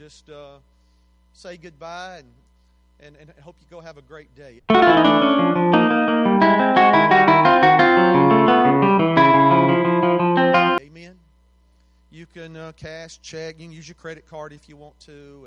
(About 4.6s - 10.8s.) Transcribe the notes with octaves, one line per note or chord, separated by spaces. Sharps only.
A3 F#4
F4
E3 E4
D#4
A3 D4
C#4
F3
F3
A#3 D#4
A#3
A#3
G3
G#3 E4
C4
G#3 F#4
D#3 E4
G3 F#4
D#3 E4
C4 F4
D#3 F#4
C4 F4
F#3
C#3
A3
B3
C#3
G3
E3
C#3 E4
C#3
F3
F3
F3
F3
F3
C4
F3 F4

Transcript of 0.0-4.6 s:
just uh, say goodbye and, and, and hope you go have a great day.